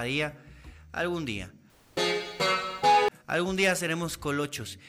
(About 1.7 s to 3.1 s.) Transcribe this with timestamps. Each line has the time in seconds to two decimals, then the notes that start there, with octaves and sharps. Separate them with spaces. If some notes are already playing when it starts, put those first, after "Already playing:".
1.97 F3 G#3
2.40 F#3 A#3
2.83 G#3 B3 G#5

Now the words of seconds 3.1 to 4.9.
algún día seremos colochos.